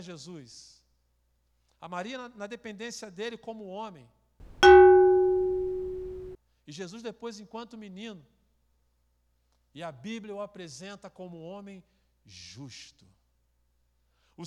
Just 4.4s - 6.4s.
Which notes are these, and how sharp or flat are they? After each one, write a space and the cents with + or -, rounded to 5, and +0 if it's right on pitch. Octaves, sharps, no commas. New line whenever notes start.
F#4 +0 G#5 -45